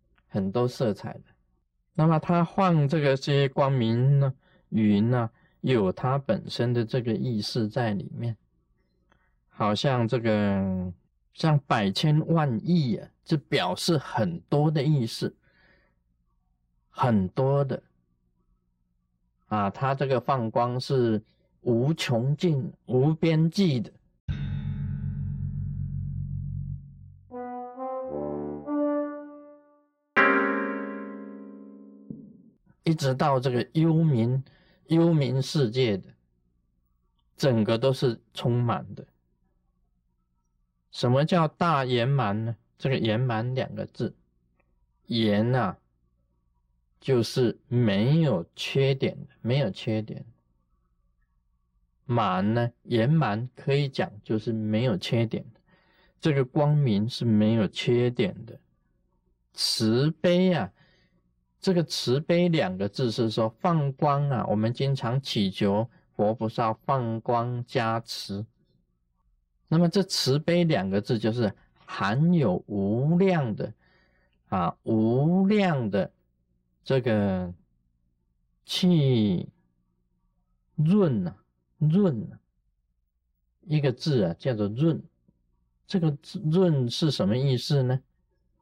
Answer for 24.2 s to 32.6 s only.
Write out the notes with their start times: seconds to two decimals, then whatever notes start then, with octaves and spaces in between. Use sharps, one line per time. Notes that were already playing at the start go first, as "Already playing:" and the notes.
24.28 F#1 G2 D3 G#3
27.31 B3
27.76 C4
28.07 D2
28.66 D4
30.17 G#3 A#3 C4 C#4 G4